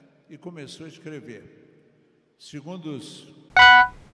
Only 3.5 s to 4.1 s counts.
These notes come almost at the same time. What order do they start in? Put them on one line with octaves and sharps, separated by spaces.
F#5 B5 F#6